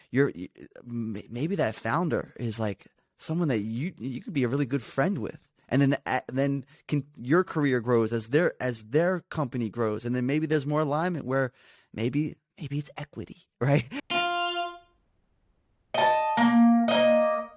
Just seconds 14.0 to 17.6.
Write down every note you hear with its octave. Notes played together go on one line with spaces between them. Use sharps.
F4
D#5 A5
A#3
A#3 D#5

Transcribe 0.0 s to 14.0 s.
you're maybe that founder is like someone that you you could be a really good friend with. And then uh, then can your career grows as their as their company grows. And then maybe there's more alignment where maybe maybe it's equity right?